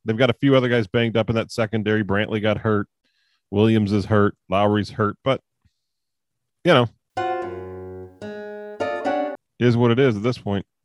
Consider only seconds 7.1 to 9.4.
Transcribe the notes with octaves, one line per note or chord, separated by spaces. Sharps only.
F4 F#4 C5 F#5
F#2
G#3
F4 A4 D5 D#5
C#4 D4 G4 C#5 F#5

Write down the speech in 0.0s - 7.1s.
They've got a few other guys banged up in that secondary. Brantley got hurt. Williams is hurt. Lowry's hurt. But, you know,